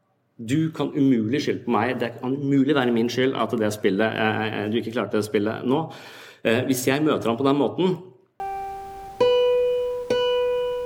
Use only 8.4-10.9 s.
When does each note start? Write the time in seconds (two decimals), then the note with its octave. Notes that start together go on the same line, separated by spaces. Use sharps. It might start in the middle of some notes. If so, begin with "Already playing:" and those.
Already playing: G4
9.20 B4
10.10 B4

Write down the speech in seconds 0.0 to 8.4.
du kan umulig skylde på meg, det kan umulig være min skyld at det spillet, eh, du ikke klarte det spillet nå. Hvis jeg møter ham på den måten,